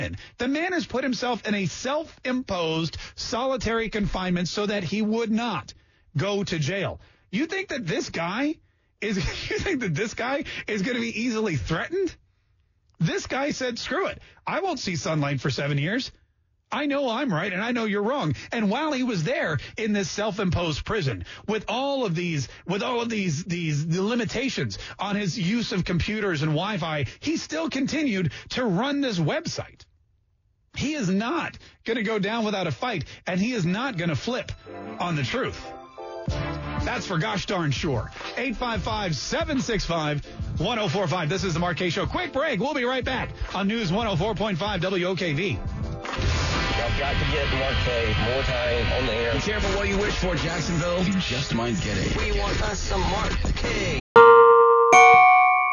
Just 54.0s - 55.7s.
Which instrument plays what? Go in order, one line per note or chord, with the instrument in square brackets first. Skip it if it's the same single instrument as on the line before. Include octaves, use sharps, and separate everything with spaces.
[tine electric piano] A#4 [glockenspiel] C6 D6
[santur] F#5 [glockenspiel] C#6 C#7 D7